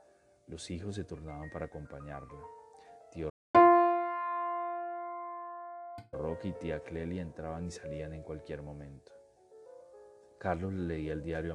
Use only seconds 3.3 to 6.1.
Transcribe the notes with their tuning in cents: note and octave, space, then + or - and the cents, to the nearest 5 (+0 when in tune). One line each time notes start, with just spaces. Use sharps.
F4 -10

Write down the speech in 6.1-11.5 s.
Roque y tía Clelia entraban y salían en cualquier momento. Carlos le leía el diario